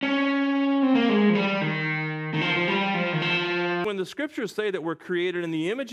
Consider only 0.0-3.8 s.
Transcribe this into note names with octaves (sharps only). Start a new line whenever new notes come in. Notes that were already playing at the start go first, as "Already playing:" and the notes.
C#4
C4
A#3
G#3
F3
G3
D#3
D#3
F3
F3
G3
F3
D#3
F3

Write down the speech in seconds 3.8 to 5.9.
when the scriptures say that we're created in the image